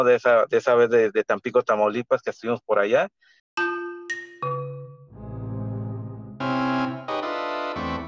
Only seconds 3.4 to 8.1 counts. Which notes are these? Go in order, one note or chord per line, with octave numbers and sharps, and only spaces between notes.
F4 A5 G6
A#6
C#3
A1 C3 G#3
C3 C4 C#4 E4 G#5 F6
D#4 G4 G#4 B4 C#5 D#5
D4 F4 A4 B4 D#5 E5
E2 A3 C4 D5 B5 C#6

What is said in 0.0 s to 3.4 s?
De esa, de esa vez de, Tampico, Tamaulipas, que estuvimos por allá.